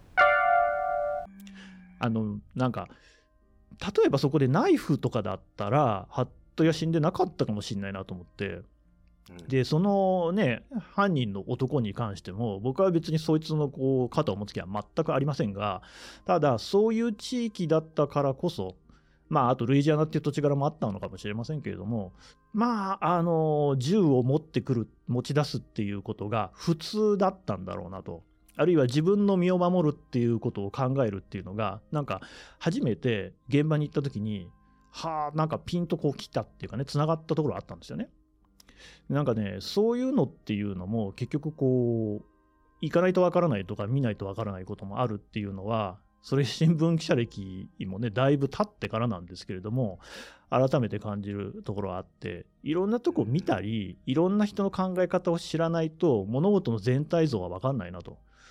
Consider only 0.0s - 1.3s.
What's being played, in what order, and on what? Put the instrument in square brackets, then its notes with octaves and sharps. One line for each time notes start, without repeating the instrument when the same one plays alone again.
[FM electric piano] D5 F5 F#5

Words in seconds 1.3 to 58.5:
あの、なんか、例えばそこでナイフとかだったら、服部は死んでなかったかもしれないなと思って、うんで、そのね、犯人の男に関しても、僕は別にそいつのこう肩を持つ気は全くありませんが、ただ、そういう地域だったからこそ、まあ、あとルイジアナっていう土地柄もあったのかもしれませんけれども、まあ、あの、銃を持ってくる、持ち出すっていうことが普通だったんだろうなと。あるいは自分の身を守るっていうことを考えるっていうのが、なんか、初めて現場に行った時に、はあ、なんかピンとこう来たっていうかね、つながったところあったんですよね。なんかね、そういうのっていうのも結局こう、行かないとわからないとか見ないとわからないこともあるっていうのは、それ新聞記者歴もね、だいぶ経ってからなんですけれども、改めて感じるところはあって、いろんなとこ見たり、いろんな人の考え方を知らないと、物事の全体像はわかんないなと。